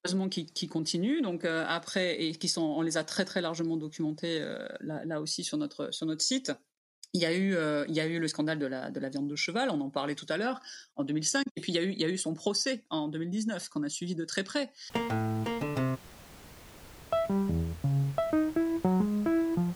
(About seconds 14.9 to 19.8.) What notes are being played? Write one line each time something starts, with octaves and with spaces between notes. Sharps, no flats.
A#3
A2
A#3
D3
C3
E5
G3
E2
C#3
E5
D#4
E4
F#3
G#3
E4
F3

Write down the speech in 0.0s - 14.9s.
qui, qui continuent. Donc euh, après et qui sont, on les a très très largement documentés euh, là, là, aussi sur notre sur notre site. Il y a eu euh, il y a eu le scandale de la de la viande de cheval, on en parlait tout à l'heure en 2005 et puis il y a eu il y a eu son procès en 2019 qu'on a suivi de très près